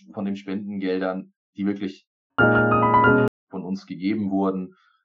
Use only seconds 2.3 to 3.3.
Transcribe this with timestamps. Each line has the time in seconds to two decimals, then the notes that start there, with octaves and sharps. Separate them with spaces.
2.38 A#2 G#3 D#4 F6
2.55 F6
2.71 D#6
2.82 B5
2.94 B5
3.04 B2 G#3 C#4 F6